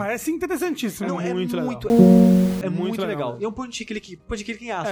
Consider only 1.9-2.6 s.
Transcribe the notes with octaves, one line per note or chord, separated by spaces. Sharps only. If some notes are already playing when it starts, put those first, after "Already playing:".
Already playing: A#3
F#3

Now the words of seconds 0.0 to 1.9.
Parece interessantíssimo. Não, é muito muito, legal.